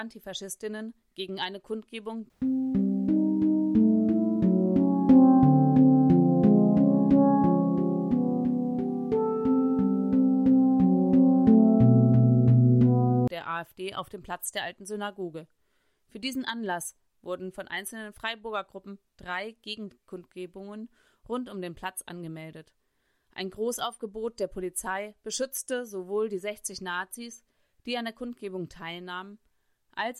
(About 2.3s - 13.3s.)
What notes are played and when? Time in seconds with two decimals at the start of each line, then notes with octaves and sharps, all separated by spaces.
2.42 C4
2.75 G3
3.08 D#4
3.42 D#4
3.75 A3
4.09 E4
4.42 F#3
4.76 C#4
5.09 C4
5.43 D3
5.76 C4
6.10 F3
6.43 G#3
6.77 C#4
7.11 C#4
7.44 F3
7.78 G4
8.11 B3
8.45 B3
8.79 G4
9.12 A4
9.45 C4
9.79 G3
10.13 C4
10.46 C4
10.80 F#3
11.13 C4
11.47 A3
11.80 B2
12.14 B2
12.48 B2
12.81 B3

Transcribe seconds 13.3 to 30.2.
der AfD auf dem Platz der alten Synagoge. Für diesen Anlass wurden von einzelnen Freiburger Gruppen drei Gegenkundgebungen rund um den Platz angemeldet. Ein Großaufgebot der Polizei beschützte sowohl die 60 Nazis, die an der Kundgebung teilnahmen, als